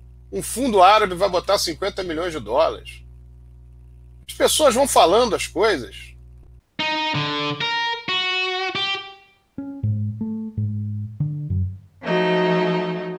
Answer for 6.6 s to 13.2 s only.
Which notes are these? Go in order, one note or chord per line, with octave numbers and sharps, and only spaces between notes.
D#4
D3
A#4
F#4
G4
C#4
G#2
A3
G#2
D3
F#2
F3 F#3 A3 D#4